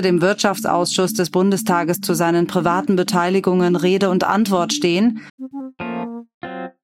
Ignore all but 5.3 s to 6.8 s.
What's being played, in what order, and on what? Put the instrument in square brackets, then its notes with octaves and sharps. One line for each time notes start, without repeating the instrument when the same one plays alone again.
[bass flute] C4
C#4
C4
[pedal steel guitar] F3 A3 C#4 F4 [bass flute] A#3
[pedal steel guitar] F#3 C4 F4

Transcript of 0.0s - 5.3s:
dem Wirtschaftsausschuss des Bundestages zu seinen privaten Beteiligungen Rede und Antwort stehen,